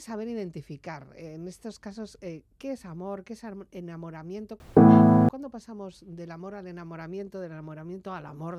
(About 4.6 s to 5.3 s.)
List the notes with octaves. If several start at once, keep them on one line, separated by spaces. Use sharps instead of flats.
A2 E3 B3